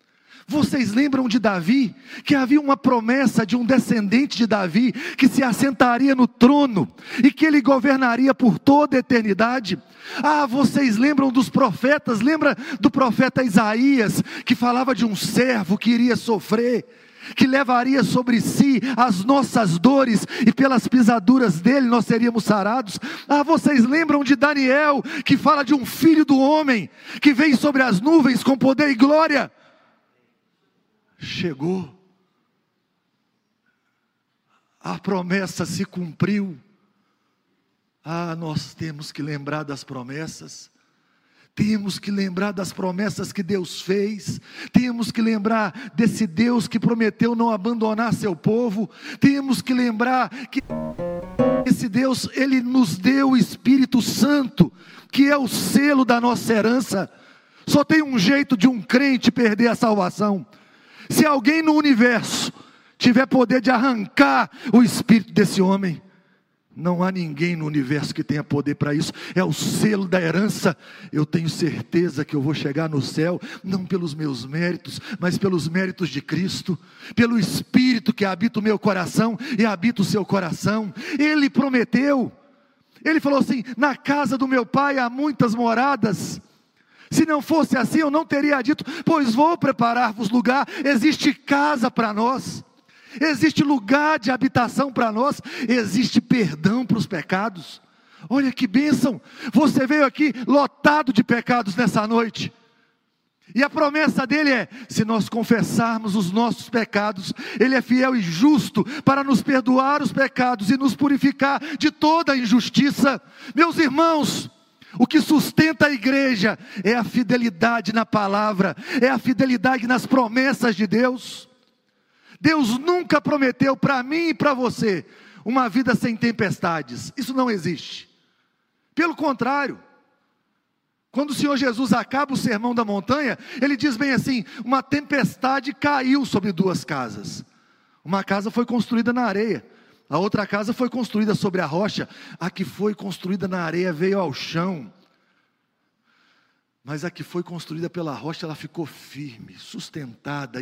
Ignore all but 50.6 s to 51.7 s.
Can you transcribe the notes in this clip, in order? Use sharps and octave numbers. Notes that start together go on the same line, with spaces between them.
D#2
F3
F#3
D#2 E3 B3 C4 C#5 D#5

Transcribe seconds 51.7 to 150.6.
esse Deus, ele nos deu o Espírito Santo, que é o selo da nossa herança. Só tem um jeito de um crente perder a salvação. Se alguém no universo tiver poder de arrancar o espírito desse homem, não há ninguém no universo que tenha poder para isso. É o selo da herança. Eu tenho certeza que eu vou chegar no céu, não pelos meus méritos, mas pelos méritos de Cristo, pelo Espírito que habita o meu coração e habita o seu coração. Ele prometeu. Ele falou assim: Na casa do meu pai há muitas moradas. Se não fosse assim, eu não teria dito, pois vou preparar-vos lugar. Existe casa para nós existe lugar de habitação para nós, existe perdão para os pecados. Olha que bênção! Você veio aqui lotado de pecados nessa noite. E a promessa dele é: se nós confessarmos os nossos pecados, ele é fiel e justo para nos perdoar os pecados e nos purificar de toda injustiça. Meus irmãos, o que sustenta a igreja é a fidelidade na palavra, é a fidelidade nas promessas de Deus. Deus nunca prometeu para mim e para você uma vida sem tempestades. Isso não existe. Pelo contrário, quando o Senhor Jesus acaba o sermão da montanha, ele diz bem assim: uma tempestade caiu sobre duas casas. Uma casa foi construída na areia, a outra casa foi construída sobre a rocha, a que foi construída na areia veio ao chão. Mas a que foi construída pela rocha, ela ficou firme, sustentada.